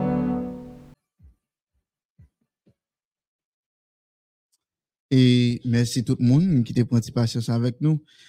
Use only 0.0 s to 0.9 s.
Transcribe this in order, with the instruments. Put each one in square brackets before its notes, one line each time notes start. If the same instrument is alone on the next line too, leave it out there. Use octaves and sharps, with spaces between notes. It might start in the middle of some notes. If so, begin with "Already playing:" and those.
Already playing: [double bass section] D2 D3 F#3 B3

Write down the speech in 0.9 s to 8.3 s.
Et merci tout le monde qui était patience avec nous.